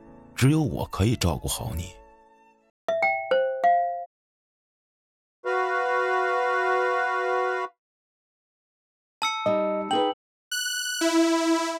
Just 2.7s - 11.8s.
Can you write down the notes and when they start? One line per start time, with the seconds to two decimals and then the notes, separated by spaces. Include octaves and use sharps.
2.88 E5
3.02 G5
3.31 C5
3.64 F5
5.45 F#4 B4 F5
9.22 A5 E6 C#7
9.46 G3 D#4 D#5
9.91 D#4 G#4 B4 G5 F#7
10.51 F#6
11.01 E4